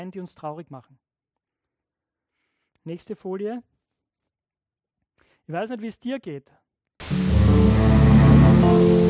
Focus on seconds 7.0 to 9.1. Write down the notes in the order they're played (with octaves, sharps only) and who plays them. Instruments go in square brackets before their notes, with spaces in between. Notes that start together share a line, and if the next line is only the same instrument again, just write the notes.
[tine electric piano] D3 F#3
[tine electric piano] D2 [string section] G#2
[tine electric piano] D3 F#3
[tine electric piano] C#2 [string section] A2
[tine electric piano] C#3 F3 B3
C#2
C#3 F3 B3
F3
A3 F4 A4
F3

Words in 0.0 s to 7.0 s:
ein, die uns traurig machen. Nächste Folie. Ich weiß nicht, wie es dir geht,